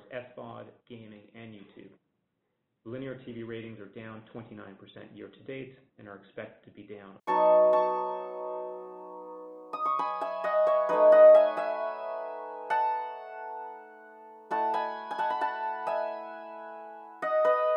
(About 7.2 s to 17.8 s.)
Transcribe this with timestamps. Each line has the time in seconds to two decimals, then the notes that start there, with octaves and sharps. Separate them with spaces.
7.27 F#3 B3 D#4 A5 C#6
7.73 A5 C#6
9.73 D#6
9.85 C#6
9.99 G#5 B5
10.21 E5 G#5
10.44 D#5 F#5
10.67 C#5 E5
10.89 A3 D#4 B4 D#5
11.12 D#5 F#5
11.34 E5 G#5
11.57 E5 G#5
12.70 F#5 A5
14.51 A3 E4 F#5 A5
14.74 G#5 B5
15.11 G#5
15.18 F#5 A5
15.30 B5
15.41 F#5 A5
15.87 E5 G#5
17.22 D#5 F#5
17.45 B4 D#5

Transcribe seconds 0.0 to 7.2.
SVOD, gaming, and YouTube. Linear TV ratings are down 29% year to date and are expected to be down